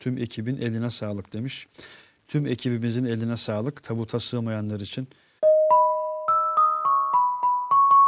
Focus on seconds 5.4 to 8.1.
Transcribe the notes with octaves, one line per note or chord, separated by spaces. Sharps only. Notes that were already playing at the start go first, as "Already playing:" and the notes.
D#5
B5
E6
D#6
C#6
B5
B5
C#6
C#6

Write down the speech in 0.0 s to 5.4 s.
Tüm ekibin eline sağlık demiş. Tüm ekibimizin eline sağlık. Tabuta sığmayanlar için